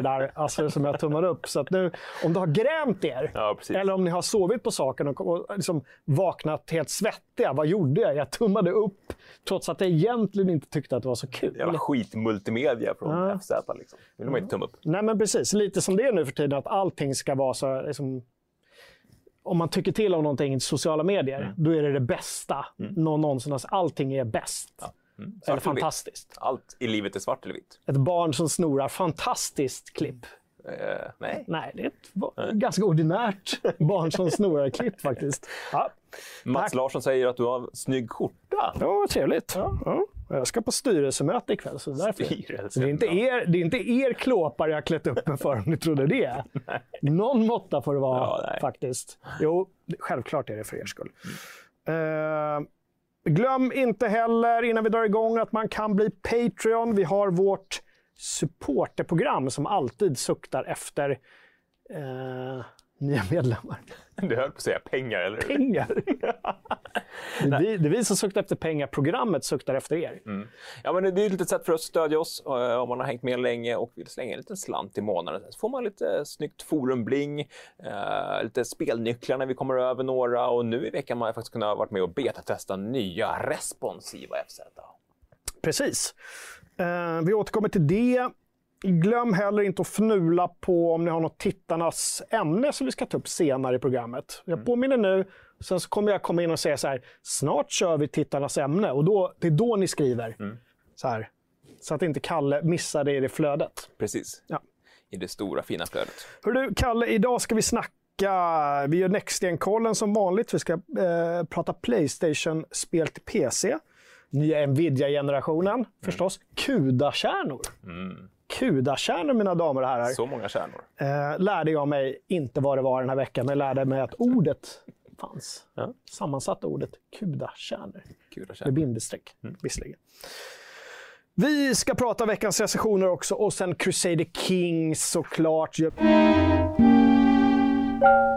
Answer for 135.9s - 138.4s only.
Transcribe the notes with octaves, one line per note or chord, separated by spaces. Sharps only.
A3 D#4 E4 G4
F2
A#3 C#4 G4
C#5 G5 F6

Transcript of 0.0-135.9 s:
där alltså, som jag tummade upp. Så att nu, om du har grämt er, Ja, eller om ni har sovit på saken och, och liksom vaknat helt svettiga. Vad gjorde jag? Jag tummade upp trots att jag egentligen inte tyckte att det var så kul. Jävla skitmultimedia från Ja. FZ. Liksom. vill man inte tumma upp. Nej, men precis. Lite som det är nu för tiden, att allting ska vara så... Liksom, om man tycker till om någonting i sociala medier, då är det det bästa någon någonsin har Allting är bäst. Svart Eller eller fantastiskt. Allt i livet är svart eller vitt. Ett barn som snorar, fantastiskt klipp. Eh, nej. Nej, det är ett ganska ordinärt barn som snorar-klipp faktiskt. Ja, Mats. Larsson säger att du har snygg skjorta. var trevligt. Ja. Jag ska på styrelsemöte ikväll, så därför. Styrelsemöte. Så det, är inte er, det är inte er klåpar jag har klätt upp mig för, om ni trodde det. Någon måtta får det vara, Ja, nej. faktiskt. Jo, självklart är det för er skull. Eh, glöm inte heller, innan vi drar igång, att man kan bli Patreon. Vi har vårt supporterprogram som alltid suktar efter eh, nya medlemmar. Du höll på att säga pengar, eller hur? Pengar. det, vi, det är vi som suktar efter pengar. Programmet suktar efter er. Ja, men det är ett litet sätt för oss att stödja oss eh, om man har hängt med länge och vill slänga en liten slant i månaden. Så får man lite snyggt forumbling, eh, lite spelnycklar när vi kommer över några och nu i veckan har jag faktiskt kunnat varit med och betatesta nya responsiva FZ. Precis. Eh, vi återkommer till det. Glöm heller inte att fnula på om ni har något tittarnas ämne som vi ska ta upp senare i programmet. Jag påminner nu, sen så kommer jag komma in och säga så här. Snart kör vi tittarnas ämne och då, det är då ni skriver. Så här. Så att inte Kalle missar det i det flödet. Precis. Ja. I det stora fina flödet. Hör du, Kalle, idag ska vi snacka... Vi gör Nextgen-kollen som vanligt. Vi ska eh, prata Playstation-spel till PC. Nya Nvidia-generationen, förstås. Kudakärnor. Kudakärnor, mina damer och herrar. Så många kärnor. Eh, lärde jag mig inte vad det var den här veckan, men jag lärde mig att ordet fanns. Ja. Sammansatta ordet kudakärnor. Att Med bindestreck, visserligen. Vi ska prata veckans recensioner också och sen Crusader Kings såklart. Gör